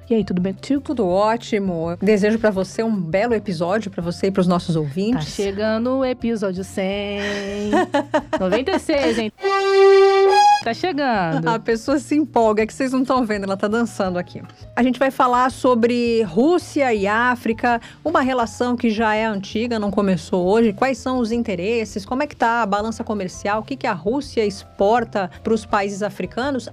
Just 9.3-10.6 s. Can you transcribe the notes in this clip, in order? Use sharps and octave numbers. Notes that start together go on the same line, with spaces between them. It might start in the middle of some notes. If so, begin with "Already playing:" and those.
G4
G#5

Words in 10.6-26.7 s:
Tá chegando. A pessoa se empolga, é que vocês não estão vendo, ela tá dançando aqui. A gente vai falar sobre Rússia e África, uma relação que já é antiga, não começou hoje. Quais são os interesses? Como é que está a balança comercial? O que, que a Rússia exporta para os países africanos?